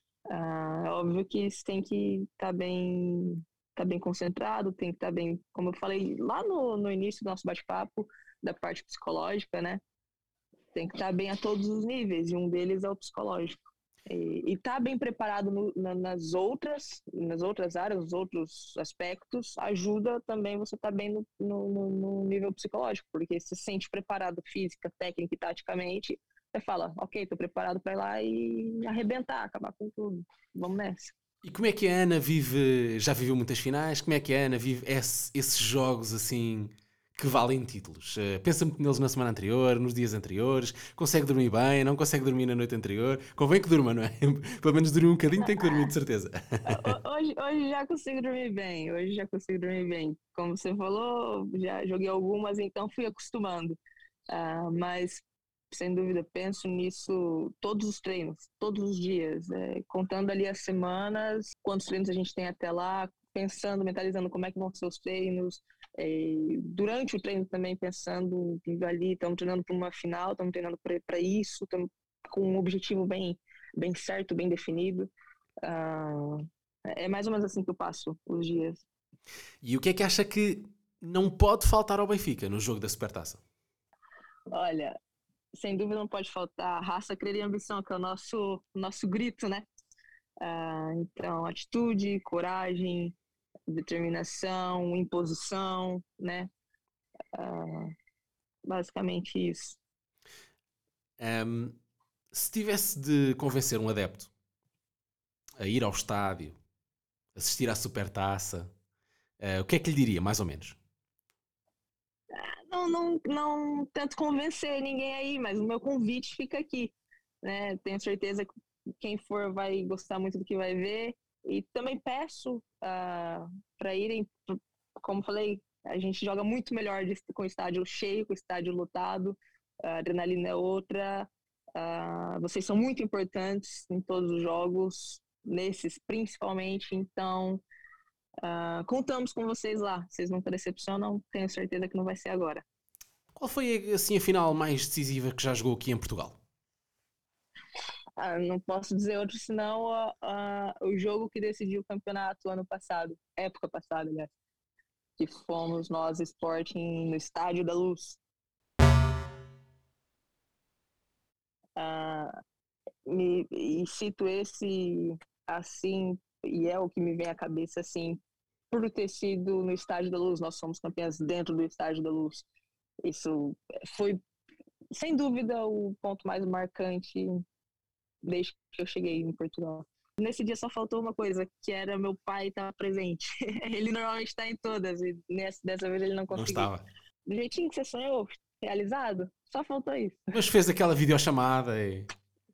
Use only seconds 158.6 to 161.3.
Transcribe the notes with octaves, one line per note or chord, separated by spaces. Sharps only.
D#2 C3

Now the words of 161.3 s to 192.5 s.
Uh, me, e cito esse assim, e é o que me vem à cabeça assim, por ter sido no Estádio da Luz, nós somos campeões dentro do Estádio da Luz. Isso foi, sem dúvida, o ponto mais marcante desde que eu cheguei em Portugal. Nesse dia só faltou uma coisa, que era meu pai estar presente. ele normalmente está em todas, e nessa, dessa vez ele não conseguiu. Não estava. Do jeitinho que você sonhou, realizado, só faltou isso. Mas fez aquela videochamada e...